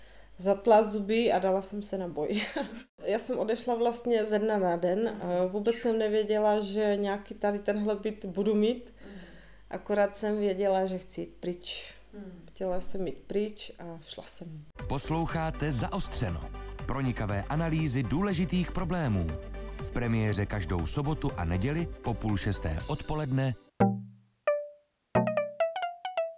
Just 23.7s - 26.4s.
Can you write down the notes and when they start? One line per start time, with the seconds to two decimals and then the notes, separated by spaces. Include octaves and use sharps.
23.80 A#2 G3
24.47 D5
25.15 B2 F#3 A3 D#5
25.27 D#5
25.37 D5
25.60 E5
25.76 F#5
25.82 F5
26.05 F#5
26.17 E5